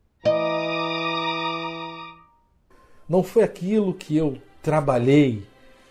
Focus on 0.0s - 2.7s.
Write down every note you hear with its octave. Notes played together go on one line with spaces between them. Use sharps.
E3 D#5 A#5 D6 D#6